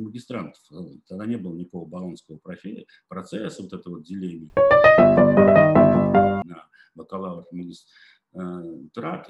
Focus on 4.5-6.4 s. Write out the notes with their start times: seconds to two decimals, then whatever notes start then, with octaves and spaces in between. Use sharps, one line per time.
4.57 C#5
4.71 D5
4.84 D#5
4.98 G1 E5
5.17 G1 D5
5.37 G2 D#5
5.48 E5
5.56 D#3 D#5
5.75 G1 E5
5.95 G1
6.14 G2 F5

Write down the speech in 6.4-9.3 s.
на бакалавр, магистрат.